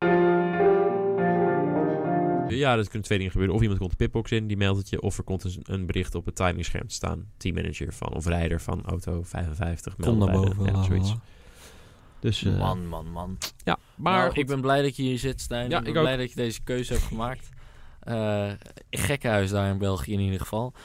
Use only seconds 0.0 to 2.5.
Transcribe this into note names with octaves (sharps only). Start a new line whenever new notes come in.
F3 G3 F4
G3
F4
G3 G4
A#2
F3 F4
G4
D3 F3 F4
D4
D#3 G3 D#4
D3 F3 F4
C3